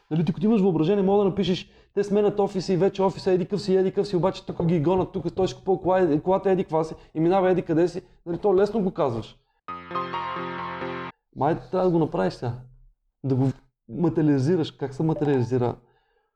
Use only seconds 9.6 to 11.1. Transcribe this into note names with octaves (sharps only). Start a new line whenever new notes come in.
F2 D#6
C3 F3 C6 D#6
F2 A#5 C#6
C3 F3
F2
C3 F3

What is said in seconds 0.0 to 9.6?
Нали, ти като имаш въображение, мога да напишеш, те сменят офиса и вече офиса еди къв си, еди къв си, обаче тук ги гонат, тук той ще купува кола, колата еди каква си и минава еди къде си. Нали, то лесно го казваш.